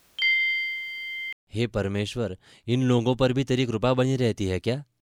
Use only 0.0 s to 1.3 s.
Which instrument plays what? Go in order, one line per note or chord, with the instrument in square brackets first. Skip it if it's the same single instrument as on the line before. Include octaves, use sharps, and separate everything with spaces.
[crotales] C7 G7